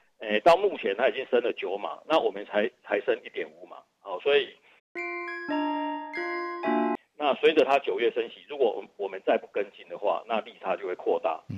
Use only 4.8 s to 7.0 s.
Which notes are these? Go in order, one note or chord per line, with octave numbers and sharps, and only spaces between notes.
F4 C7 D7
G#6
D4 D#5 A#5
F4 G#6 C7
A#3 D4 F4 F#4 E5 G#5